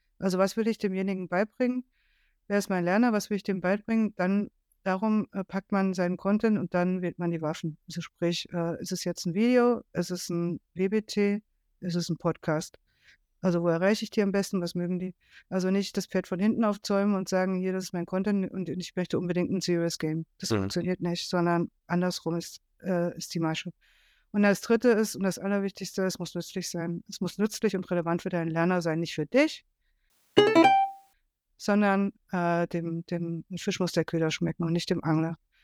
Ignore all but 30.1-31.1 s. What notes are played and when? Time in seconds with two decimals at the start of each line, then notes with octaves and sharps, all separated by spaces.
30.38 G#4
30.47 A4
30.55 E4
30.64 G5